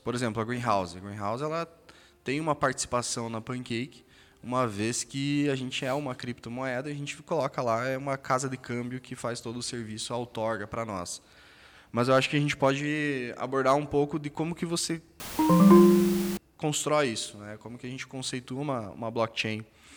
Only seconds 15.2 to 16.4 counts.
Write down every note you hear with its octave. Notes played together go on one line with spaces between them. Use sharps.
D#4
F3
G3
F4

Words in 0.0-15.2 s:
Por exemplo, a Greenhouse. A Greenhouse, ela tem uma participação na Pancake, uma vez que a gente é uma criptomoeda a gente coloca lá, é uma casa de câmbio que faz todo o serviço, outorga para nós. Mas eu acho que a gente pode abordar um pouco de como que você